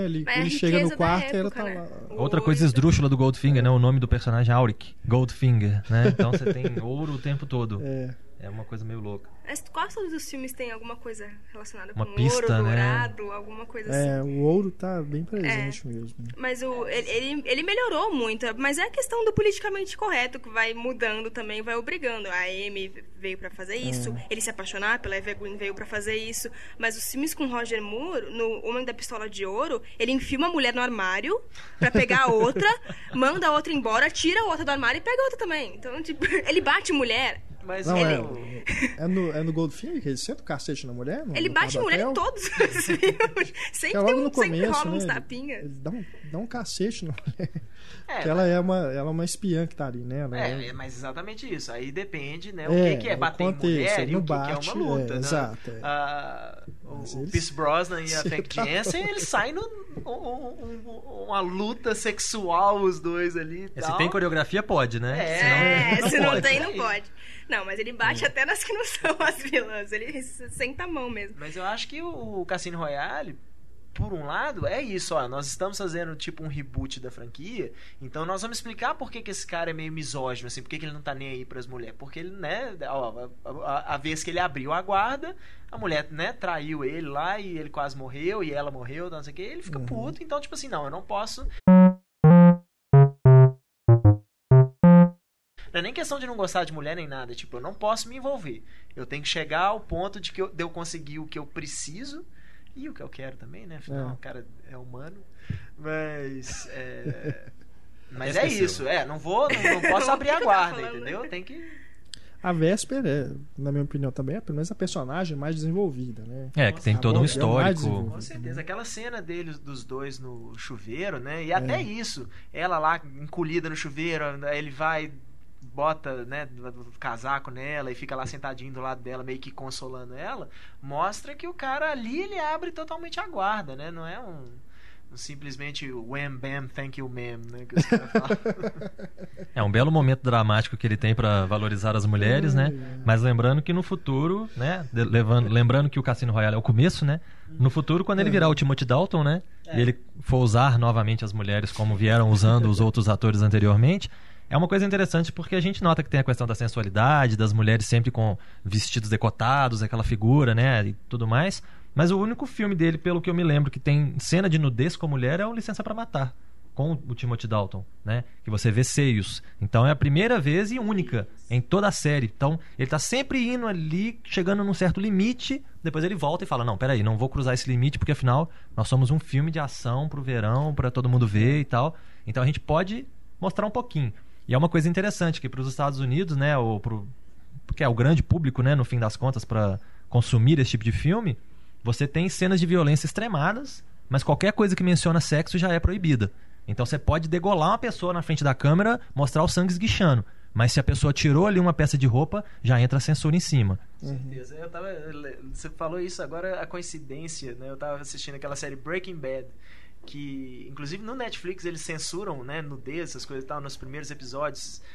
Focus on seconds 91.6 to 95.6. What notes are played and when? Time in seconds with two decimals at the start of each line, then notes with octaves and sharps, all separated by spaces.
91.67 F#3
92.24 D#3
92.30 F3
92.93 C#3
93.25 C3
93.88 A#2
94.05 G#2
94.51 C3
94.83 F3